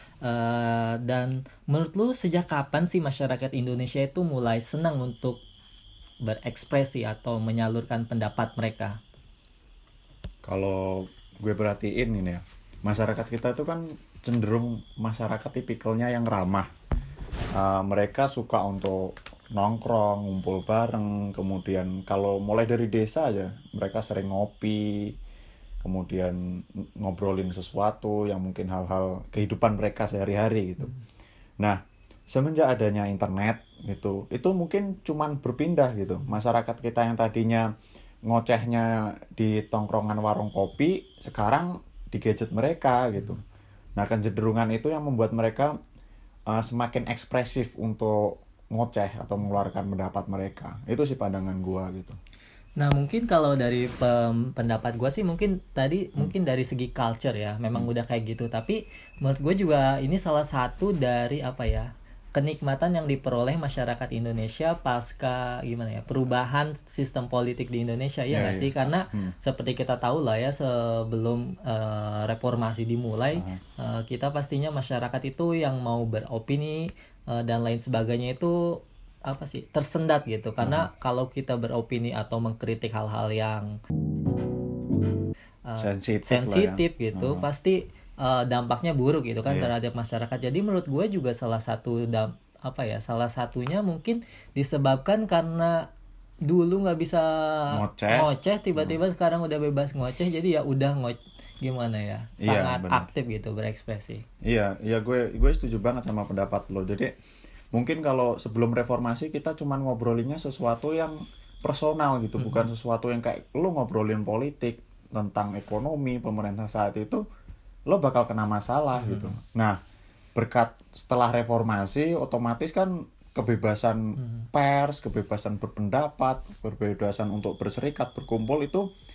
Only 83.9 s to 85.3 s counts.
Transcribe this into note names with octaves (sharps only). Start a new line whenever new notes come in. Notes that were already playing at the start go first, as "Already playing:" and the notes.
Already playing: F1 D#2 D#3 G3
B1 B2 F#3 B3
G1 G2 E3 A3